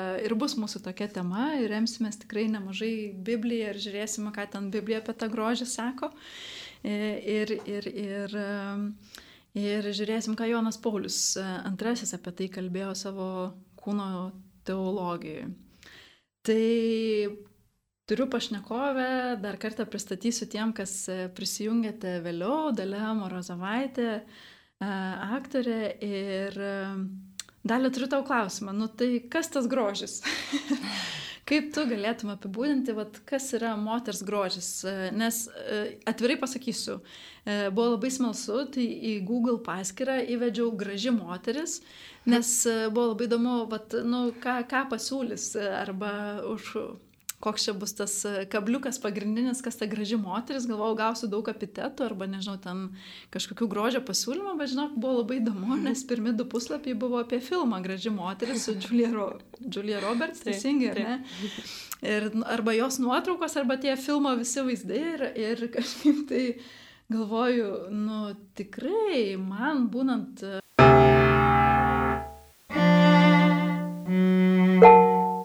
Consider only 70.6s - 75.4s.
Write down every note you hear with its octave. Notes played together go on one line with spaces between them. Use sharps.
D2 C3
F3 D4
F#3
A#4 F#5 A5